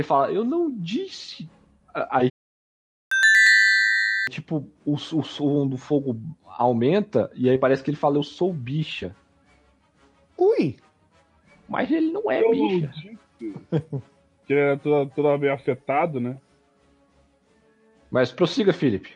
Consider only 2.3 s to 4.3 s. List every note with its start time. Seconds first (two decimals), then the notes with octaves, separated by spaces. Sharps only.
3.11 G6
3.23 A6
3.35 B6
3.46 A#6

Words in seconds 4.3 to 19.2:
tipo, o, o som do fogo aumenta e aí parece que ele fala, eu sou bicha. Ui! Mas ele não é Eu bicha. disse. Que é toda, toda meio afetado, né? Mas prossiga, Felipe.